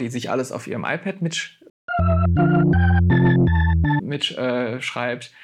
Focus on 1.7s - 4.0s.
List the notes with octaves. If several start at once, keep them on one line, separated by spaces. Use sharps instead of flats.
F5
F2 E5
D3 F3 F5
F2 G5
C3 F3 A5
E2 A5
D3 A5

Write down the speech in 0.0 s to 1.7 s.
die sich alles auf ihrem iPad mitschreibt.